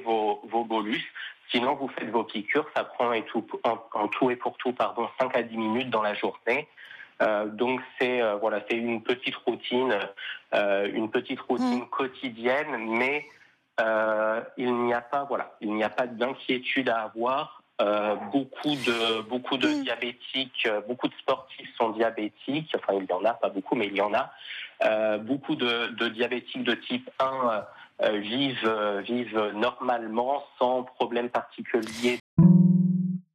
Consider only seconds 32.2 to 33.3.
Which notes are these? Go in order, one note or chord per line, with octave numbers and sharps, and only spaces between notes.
E3 F#3